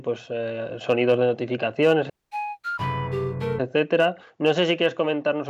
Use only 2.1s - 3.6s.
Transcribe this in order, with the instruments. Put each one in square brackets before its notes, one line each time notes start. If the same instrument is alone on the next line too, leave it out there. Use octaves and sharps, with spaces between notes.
[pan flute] G#5
F6
[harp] F#1 C3 B4 [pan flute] B5
[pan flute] G4
[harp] A3 [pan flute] A#4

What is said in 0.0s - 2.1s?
pues eh, sonidos de notificaciones,